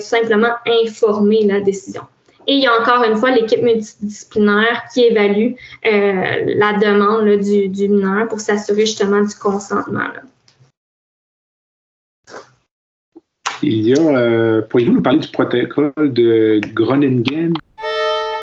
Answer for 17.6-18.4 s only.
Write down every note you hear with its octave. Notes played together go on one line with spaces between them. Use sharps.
A4 D#5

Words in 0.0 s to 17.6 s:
tout simplement informé de la décision. Et il y a encore une fois l'équipe multidisciplinaire qui évalue euh, la demande du, du mineur pour s'assurer justement du consentement. Là. Il y a, euh, pourriez-vous nous parler du protocole de Groningen,